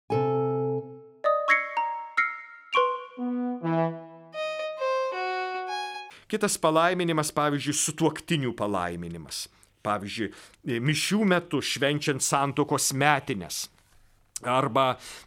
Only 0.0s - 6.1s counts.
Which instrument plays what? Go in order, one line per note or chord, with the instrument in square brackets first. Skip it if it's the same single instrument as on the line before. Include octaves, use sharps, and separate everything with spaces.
[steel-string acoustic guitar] C3 A4 G#5
[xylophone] D5 D#5 D#6
C#6 E6 G#6 A#6 C7 C#7
A#5
E6 F6 A#6 C7 C#7
B4 C6 C#6 D7 F7
[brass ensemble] B3
E3
[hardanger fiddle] D#5
C5
F#4
G#5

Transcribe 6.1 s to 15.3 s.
Kitas palaiminimas, pavyzdžiui, sutuoktinių palaiminimas. Pavyzdžiui, mišių metu švenčiant santokos metinės. Arba